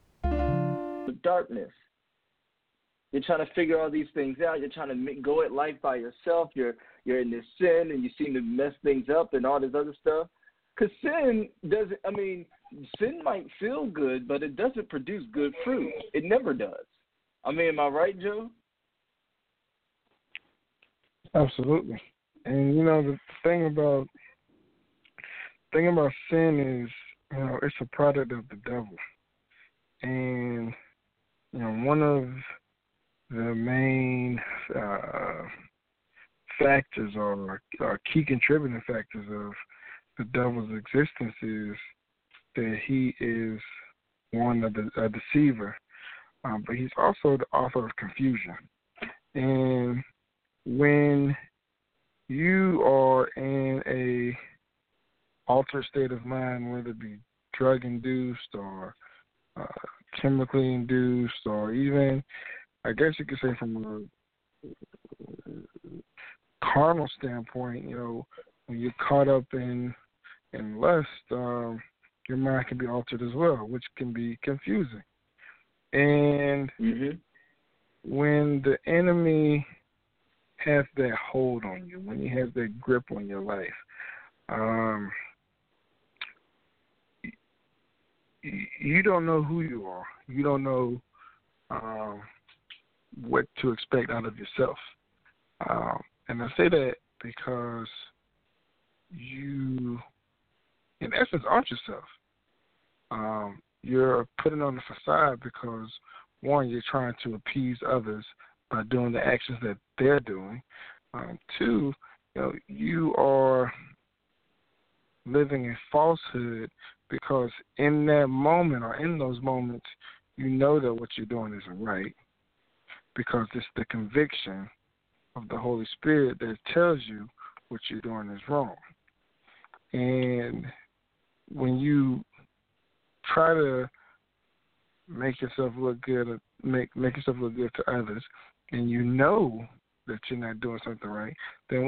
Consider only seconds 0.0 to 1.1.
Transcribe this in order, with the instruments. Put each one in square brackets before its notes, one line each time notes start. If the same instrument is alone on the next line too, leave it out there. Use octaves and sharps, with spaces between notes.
[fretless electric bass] C#2 [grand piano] F4
[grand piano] D4
F4
[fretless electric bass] C#3 F3